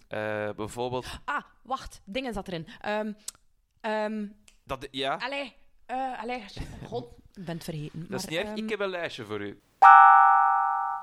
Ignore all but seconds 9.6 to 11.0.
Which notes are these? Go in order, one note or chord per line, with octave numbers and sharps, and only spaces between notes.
G5 G#5 A#5 D6 E6 F#6